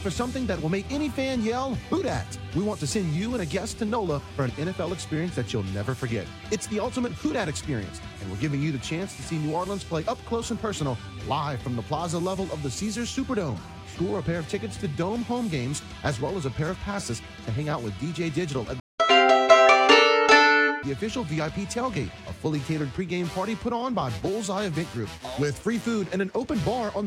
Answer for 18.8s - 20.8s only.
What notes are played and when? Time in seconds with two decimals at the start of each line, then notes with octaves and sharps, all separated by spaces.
19.00 E5
19.09 C4 G4 F5
19.29 E5
19.49 C4 G4 E5
19.69 D5
19.89 D4 A4 A#4
20.29 D4 A4